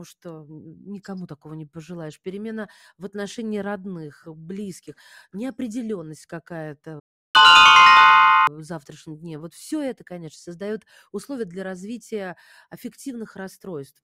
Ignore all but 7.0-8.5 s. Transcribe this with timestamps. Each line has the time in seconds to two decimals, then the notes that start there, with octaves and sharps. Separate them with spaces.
7.35 A5 C6 D#6 F#6 F#7
7.45 F6 F7
7.55 D#6 D#7
7.66 C#6 C#7
7.76 C6 C7
7.86 A#6
7.96 A5 D#6 F#6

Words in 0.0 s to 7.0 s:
что никому такого не пожелаешь. Перемена в отношении родных, близких, неопределенность как какая-то